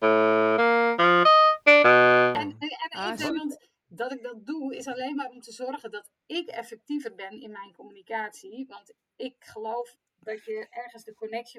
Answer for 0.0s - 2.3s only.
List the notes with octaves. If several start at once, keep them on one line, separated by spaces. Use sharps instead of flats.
A2
A#3
F3
D#5
D4
B2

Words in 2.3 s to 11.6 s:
En, en, en Ah, ik denk dat, dat ik dat doe, is alleen maar om te zorgen dat ik effectiever ben in mijn communicatie. Want ik geloof dat je ergens de connectie